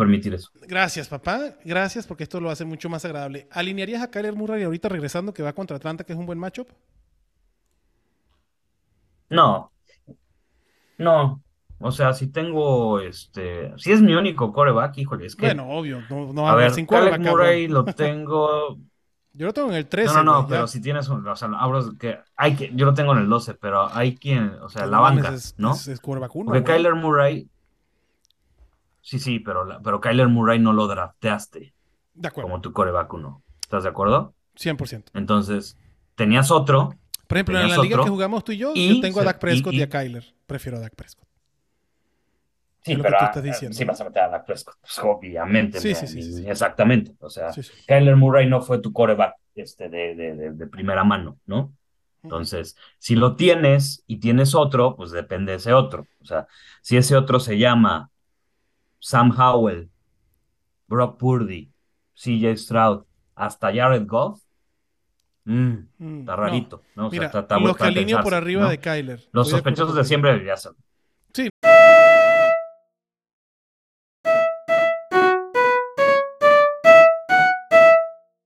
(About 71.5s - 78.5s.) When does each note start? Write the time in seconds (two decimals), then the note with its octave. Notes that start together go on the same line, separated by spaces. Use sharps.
71.66 E5
74.26 E5
74.69 E5
75.12 F#4
75.56 B4
75.98 C#5
76.42 D5
76.85 E5
77.30 F#5
77.72 E5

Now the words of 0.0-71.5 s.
permitir eso. Gracias, papá. Gracias porque esto lo hace mucho más agradable. ¿Alinearías a Kyler Murray ahorita regresando que va contra Atlanta, que es un buen matchup? No, no. O sea, si tengo este, si es mi único coreback, híjole, es que, Bueno, obvio, no, no a ver, sin Caleb Murray lo tengo. Yo lo tengo en el 13. No, no, no, ya. pero si tienes un, o sea, hablo que hay que, yo lo tengo en el 12, pero hay quien, o sea, la banca, es, ¿no? Es, es Porque. Kyler Murray, sí, sí, pero, la- pero Kyler Murray no lo drafteaste De acuerdo, como tu coreback uno. ¿Estás de acuerdo? 100%. Entonces, tenías otro, Por ejemplo, en la liga que jugamos tú y yo, y yo tengo a Dak Prescott y, y- y- a Kyler. Prefiero a Dak Prescott. Sí, Es lo que pero tú estás diciendo. sí vas a meter a Dak Prescott, pues, obviamente, Sí, sí, sí, exactamente. O sea. Kyler Murray no fue tu coreback este, de, de, de, de primera mano, ¿no? Entonces, si lo tienes y tienes otro, pues depende de ese otro. O sea, si ese otro se llama Sam Howell, Brock Purdy, CJ Stroud, hasta Jared Goff, mm, Mm, está rarito, ¿no? O sea, Mira, está- está- los que alineo por arriba ¿no? de Kyler. Los sospechosos de siempre ya son. Sí,